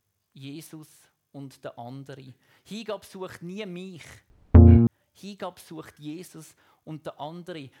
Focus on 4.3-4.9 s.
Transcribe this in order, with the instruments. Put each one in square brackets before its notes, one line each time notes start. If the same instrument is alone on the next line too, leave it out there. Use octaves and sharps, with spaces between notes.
[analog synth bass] F2 [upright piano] A#2